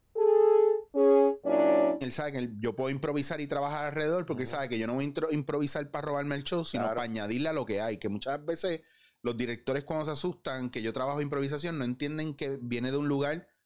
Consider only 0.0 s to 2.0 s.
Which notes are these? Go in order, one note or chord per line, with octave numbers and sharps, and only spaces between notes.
G#4 A4
C#4 G#4
A#2 F#3 C#4 D4 E4 D5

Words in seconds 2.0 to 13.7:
Él sabe que yo puedo improvisar y trabajar alrededor porque él sabe que yo no voy a improvisar para robarme el show, sino para añadirle a lo que hay. Que muchas veces los directores cuando se asustan que yo trabajo improvisación no entienden que viene de un lugar